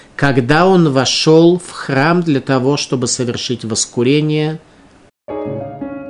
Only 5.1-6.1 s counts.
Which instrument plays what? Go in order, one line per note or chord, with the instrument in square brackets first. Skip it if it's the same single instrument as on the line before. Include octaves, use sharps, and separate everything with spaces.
[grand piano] D#4 G#4 C#5 D5
A2 C#3
F5
C#4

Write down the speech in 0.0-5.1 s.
когда он вошел в храм для того, чтобы совершить воскурение